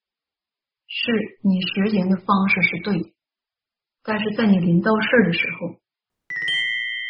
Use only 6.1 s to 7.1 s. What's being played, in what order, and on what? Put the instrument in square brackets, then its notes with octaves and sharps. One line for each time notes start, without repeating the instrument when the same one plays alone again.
[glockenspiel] B6
A#6
B6
G7
C7